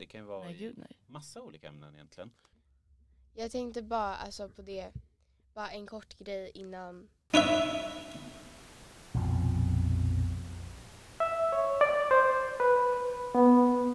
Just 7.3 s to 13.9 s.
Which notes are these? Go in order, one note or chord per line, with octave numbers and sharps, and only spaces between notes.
D#4 B4 C#5 E5
A#1 F2 B2 F3
E5
C#5
D5
C5
B4
B3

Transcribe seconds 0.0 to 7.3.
det kan ju vara Nej gud nej. massa olika ämnen egentligen. jag tänkte bara alltså på det, bara en kort grej innan